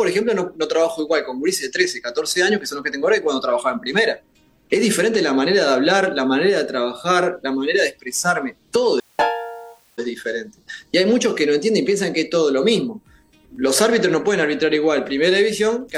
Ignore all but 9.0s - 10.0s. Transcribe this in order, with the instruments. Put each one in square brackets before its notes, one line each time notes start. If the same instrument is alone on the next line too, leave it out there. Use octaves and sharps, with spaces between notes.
[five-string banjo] A#4 F5 G#5 A5